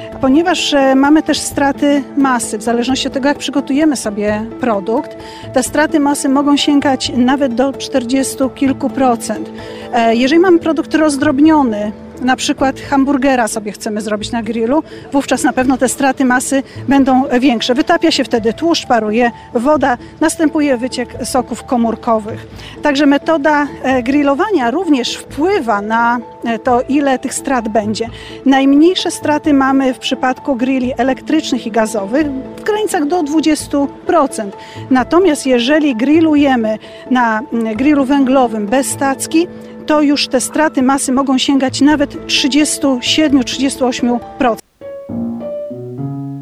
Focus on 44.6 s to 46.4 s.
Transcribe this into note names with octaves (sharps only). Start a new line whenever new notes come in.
C#5
A#1
D5
B2
C#3